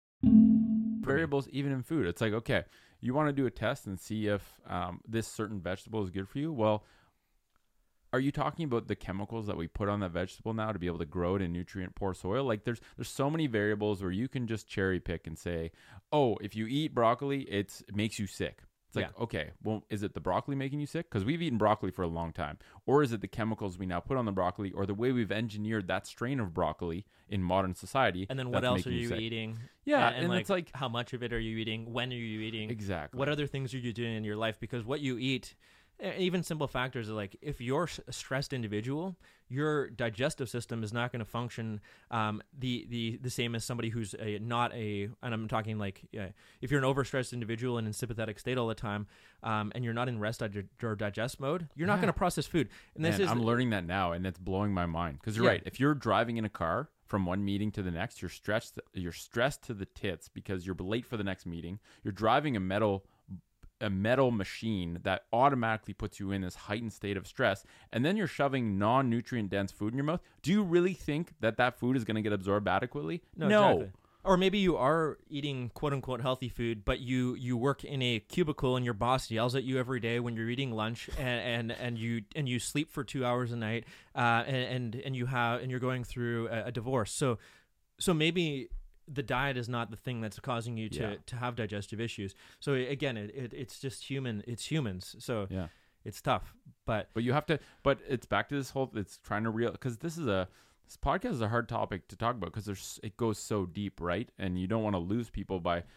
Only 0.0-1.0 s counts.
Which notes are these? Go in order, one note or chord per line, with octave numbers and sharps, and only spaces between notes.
A3 C4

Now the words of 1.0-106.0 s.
for me. variables even in food. It's like, okay, you want to do a test and see if um, this certain vegetable is good for you. Well, are you talking about the chemicals that we put on that vegetable now to be able to grow it in nutrient poor soil? Like there's there's so many variables where you can just cherry pick and say, oh, if you eat broccoli, it's, it makes you sick. It's like, Yeah. okay, well, is it the broccoli making you sick? Because we've eaten broccoli for a long time. Or is it the chemicals we now put on the broccoli or the way we've engineered that strain of broccoli in modern society? and then what else are you sick? eating Yeah, and, and like, it's like- how much of it are you eating when are you eating Exactly. what other things are you doing in your life because what you eat even simple factors are like if you're a stressed individual, your digestive system is not going to function um, the the the same as somebody who's a, not a. And I'm talking like uh, if you're an overstressed individual and in sympathetic state all the time, um, and you're not in rest dig- or digest mode, you're not Yeah. going to process food. And this Man, is I'm learning that now, and it's blowing my mind. Because you're Yeah. right. If you're driving in a car from one meeting to the next, you're stressed. You're stressed to the tits because you're late for the next meeting. You're driving a metal a metal machine that automatically puts you in this heightened state of stress and then you're shoving non-nutrient dense food in your mouth do you really think that that food is going to get absorbed adequately No, exactly. Or maybe you are eating quote unquote healthy food, but you you work in a cubicle and your boss yells at you every day when you're eating lunch, and and, and you and you sleep for two hours a night, uh, and, and and you have and you're going through a, a divorce. So so maybe the diet is not the thing that's causing you to, Yeah. to have digestive issues. So again, it, it it's just human. It's humans. So yeah it's tough, but But you have to. But it's back to this whole. It's trying to real because this is a this podcast is a hard topic to talk about because there's it goes so deep, right? And you don't want to lose people by